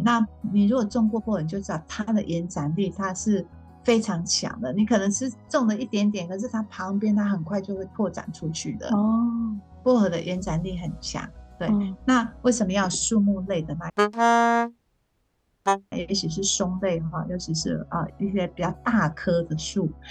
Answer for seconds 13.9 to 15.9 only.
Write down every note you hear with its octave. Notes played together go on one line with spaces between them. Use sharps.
G#3
A#3
G3